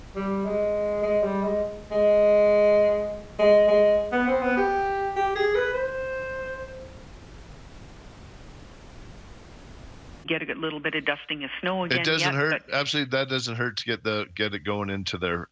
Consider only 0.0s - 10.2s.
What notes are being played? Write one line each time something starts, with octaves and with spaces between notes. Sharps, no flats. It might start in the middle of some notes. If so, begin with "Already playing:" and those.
G3
G#3
G#3
G3
G#3
G#3
G#3
G#3
B3
C4
B3
G4
G4
G#4
B4
C5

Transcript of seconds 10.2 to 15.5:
get a little bit of dusting of snow again. it doesn't yet, hurt. but- Absolutely, that doesn't hurt to get the get it going into there.